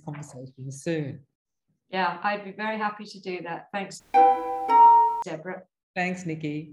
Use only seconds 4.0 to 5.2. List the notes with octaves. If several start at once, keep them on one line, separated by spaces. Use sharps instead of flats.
E4 B4 G5
A4 A#5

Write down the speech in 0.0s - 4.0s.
conversation soon. Yeah, I'd be very happy to do that. Thanks,